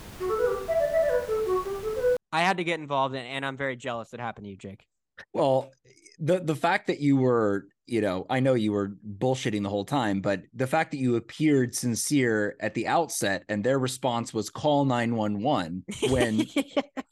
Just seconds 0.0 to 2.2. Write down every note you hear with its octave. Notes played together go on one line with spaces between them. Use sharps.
F#4
A4
B4
G4
E5
D5
E5
D5
B4
A4
F#4
G4
A4
C5
B4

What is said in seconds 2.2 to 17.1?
I had to get involved, in, and I'm very jealous that happened to you, Jake. Well, the the fact that you were you know, I know you were bullshitting the whole time, but the fact that you appeared sincere at the outset and their response was call 911 when